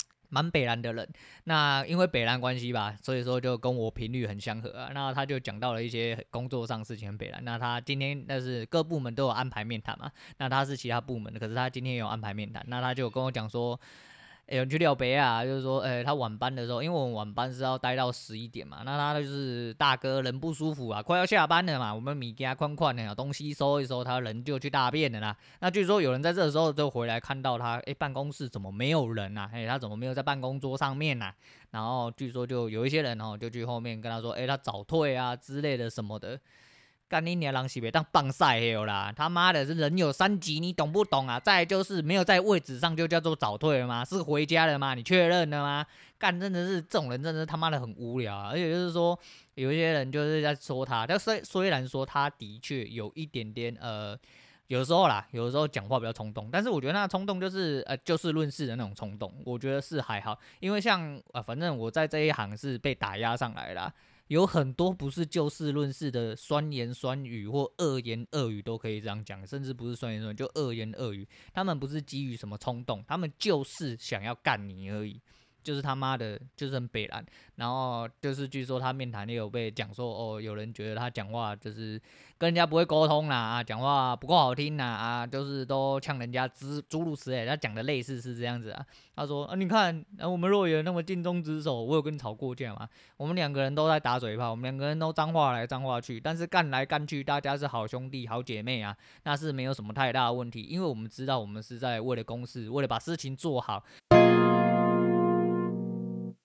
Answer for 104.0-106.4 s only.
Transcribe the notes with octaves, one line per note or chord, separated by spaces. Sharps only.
B2 F#3 A#3 F4 G#4 D#5